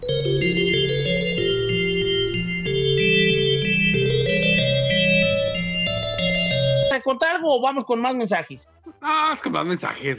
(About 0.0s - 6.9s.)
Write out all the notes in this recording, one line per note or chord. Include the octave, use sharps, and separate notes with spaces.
B4
C#3 A#4 C5
F4 G4
F3 E4 F#4
F4 G4
C#3 G4 A4
A4 B4
F3 B4 C#5
A4 B4
A#2 F4 G4
F3
A#2
F3
C#3 G4 A4
E3 G3
C#3
E3 G3
C3 G4 A4
A4
G#4 A#4
E3 G3 B4 C#5
C5 D5
C3 C#5 D#5
E3 G3
A2
F3
A2 D5 E5
D5 E5
F3 C#5 D#5
D5 E5
C3 C#5 D#5